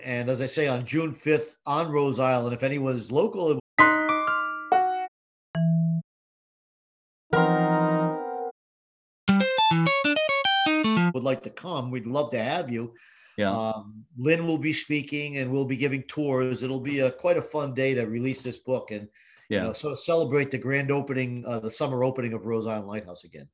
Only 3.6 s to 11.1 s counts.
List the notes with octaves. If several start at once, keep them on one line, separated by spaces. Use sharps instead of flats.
D#4 C6 F#6 B6
D6
F6
F#4
E3
E3 F3 B3 C4 D#4 A#4
G3
C5
A5
E3
C#5
D4
D#5
C#5
G5
D#4
A3
F3